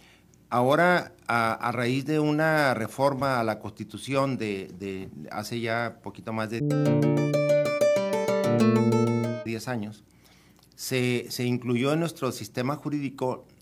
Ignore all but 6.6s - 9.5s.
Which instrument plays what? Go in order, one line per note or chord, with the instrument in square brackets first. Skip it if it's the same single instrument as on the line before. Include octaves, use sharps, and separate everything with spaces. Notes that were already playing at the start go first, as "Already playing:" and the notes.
Already playing: [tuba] D3
[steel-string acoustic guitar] C4
A#2
A#2
D5
D5
D4
D5
D5
G3
A4
G3
[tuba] A#2 [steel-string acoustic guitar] D3
[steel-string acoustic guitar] A3
A4
A4
A4
D#4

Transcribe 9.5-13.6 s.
10 años, se, incluyó en nuestro sistema jurídico